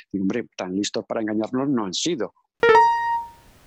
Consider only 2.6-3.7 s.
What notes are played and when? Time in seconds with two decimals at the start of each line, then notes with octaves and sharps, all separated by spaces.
2.63 A#4
2.69 A4
2.75 A#5